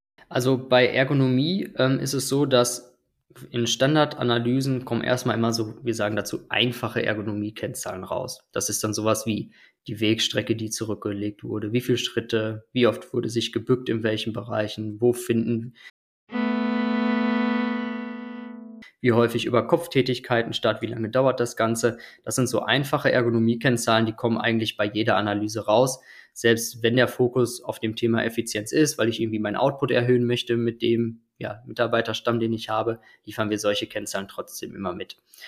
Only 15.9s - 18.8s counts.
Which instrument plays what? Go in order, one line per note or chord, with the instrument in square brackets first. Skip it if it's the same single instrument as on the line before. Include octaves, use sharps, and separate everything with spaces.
[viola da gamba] A3 B3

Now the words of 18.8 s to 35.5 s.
wie häufig über Kopftätigkeiten statt, wie lange dauert das Ganze. Das sind so einfache Ergonomie-Kennzahlen, die kommen eigentlich bei jeder Analyse raus. Selbst wenn der Fokus auf dem Thema Effizienz ist, weil ich irgendwie meinen Output erhöhen möchte mit dem, ja, Mitarbeiterstamm, den ich habe, liefern wir solche Kennzahlen trotzdem immer mit.